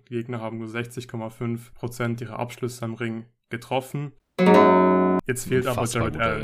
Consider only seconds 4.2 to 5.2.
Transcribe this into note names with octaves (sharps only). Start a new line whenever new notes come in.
F#3
G#2
F#2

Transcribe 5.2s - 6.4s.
Jetzt fehlt aber Jared Allen.